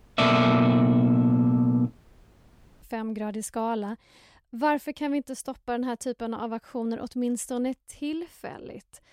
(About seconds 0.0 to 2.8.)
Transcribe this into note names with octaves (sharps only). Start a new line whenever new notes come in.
B1 B2 A#3 A4 D5 E5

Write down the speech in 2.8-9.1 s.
femgradig skala. Varför kan vi inte stoppa den här typen av aktioner åtminstone tillfälligt?